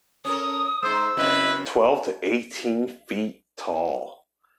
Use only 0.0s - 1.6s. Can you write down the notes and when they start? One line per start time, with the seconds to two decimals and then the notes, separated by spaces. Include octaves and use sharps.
0.25 C#4 A4 A#4 D#6
0.83 G#3 D#4 C5 E6
1.17 F#2 C#3 C4 E4 B4 D#5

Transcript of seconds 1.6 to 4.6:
Twelve to eighteen feet tall,